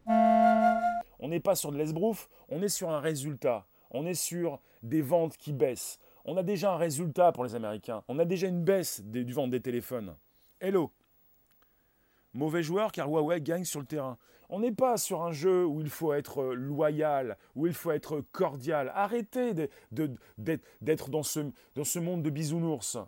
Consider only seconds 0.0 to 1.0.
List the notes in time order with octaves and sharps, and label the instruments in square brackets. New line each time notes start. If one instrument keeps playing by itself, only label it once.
[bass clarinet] A3 [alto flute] F5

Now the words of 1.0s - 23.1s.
on n'est pas sur de l'esbrouf, on est sur un résultat. On est sur des ventes qui baissent. On a déjà un résultat pour les Américains. On a déjà une baisse du vente des téléphones. Hello, mauvais joueur car Huawei gagne sur le terrain. On n'est pas sur un jeu où il faut être loyal, où il faut être cordial. Arrêtez d'être dans ce, dans ce monde de bisounours.